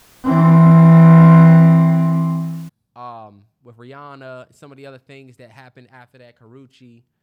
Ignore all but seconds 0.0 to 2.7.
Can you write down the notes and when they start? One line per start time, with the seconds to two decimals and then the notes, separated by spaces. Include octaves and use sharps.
0.24 E3 C4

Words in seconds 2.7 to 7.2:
um, with Rihanna, some of the other things that happened after that, Karrueche,